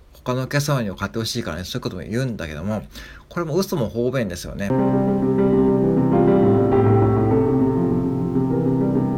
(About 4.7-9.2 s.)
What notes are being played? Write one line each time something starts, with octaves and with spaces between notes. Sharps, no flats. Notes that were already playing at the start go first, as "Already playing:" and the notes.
Already playing: C3 C5
G3
G3
G3
C3
G3
C3
G3
E3
C3
G3 F4
G3
A2
G3
A2 G4
A2
A2
A2
C3 A4
C3
C3
F3
C3
C3
F3
C3
E3 A#4
C3
G3
C3